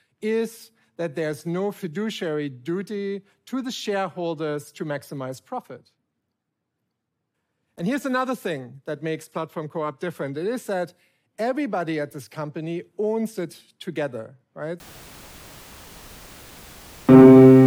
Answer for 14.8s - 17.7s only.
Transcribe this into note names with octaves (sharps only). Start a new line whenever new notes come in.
C3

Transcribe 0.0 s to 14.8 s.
is that there's no fiduciary duty to the shareholders to maximize profit. And here's another thing that makes Platform Co-op different. It is that everybody at this company owns it together, right?